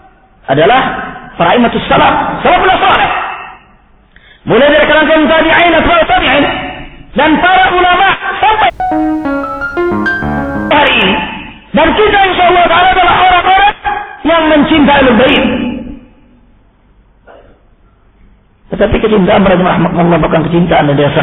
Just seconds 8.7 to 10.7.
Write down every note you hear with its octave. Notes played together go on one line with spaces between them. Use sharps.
F#5
D#4
C#4
E6
F6
F4
G#2
G6
D2
C#4
G#2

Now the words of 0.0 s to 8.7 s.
adalah para imatus salaf, salaful salih. Mulai dari kalangan tabi'in atau tabi'in dan para ulama sampai